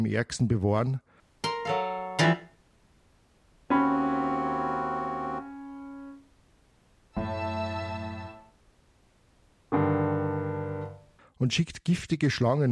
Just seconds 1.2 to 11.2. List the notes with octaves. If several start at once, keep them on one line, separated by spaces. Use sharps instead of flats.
A#4 C6
F#3 A4 F5
E3 F3 G3 E5 F5
D#2 C4 C#4 F#4 B5
F#2 A2 E5 A5 E6
G2 D3 D#3